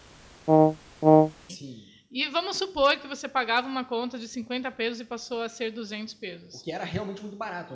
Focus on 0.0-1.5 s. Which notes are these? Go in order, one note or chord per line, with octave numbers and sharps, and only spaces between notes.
D#3
D#3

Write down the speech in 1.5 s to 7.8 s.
Sim. E vamos supor que você pagava uma conta de 50 pesos e passou a ser 200 pesos. O que era realmente muito barato.